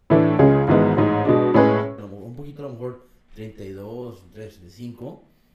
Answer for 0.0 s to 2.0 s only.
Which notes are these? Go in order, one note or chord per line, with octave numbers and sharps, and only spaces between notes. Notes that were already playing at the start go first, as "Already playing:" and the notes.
A2 E3 A3 D4
C#2 C#3 G#3 C#4 G#4
G#1 G#2 E3 G#3 B3
A1 G#2 G#3
B2 G#3 D4
A2 G#3 C#4 G#4 B4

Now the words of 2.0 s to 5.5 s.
lo mejor, un poquito a lo mejor 32, 35.